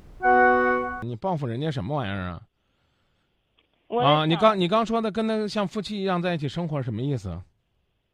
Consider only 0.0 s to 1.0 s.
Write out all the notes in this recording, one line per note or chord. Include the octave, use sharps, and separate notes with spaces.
B3 F#4 F#5